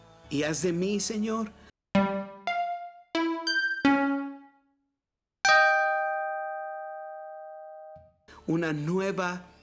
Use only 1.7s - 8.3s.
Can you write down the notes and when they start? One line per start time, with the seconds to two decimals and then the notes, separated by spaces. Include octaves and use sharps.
1.95 G3
2.47 F5
3.15 E4
3.47 G6
3.85 C#4
5.45 D#5 G5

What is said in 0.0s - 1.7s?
y haz de mí, Señor,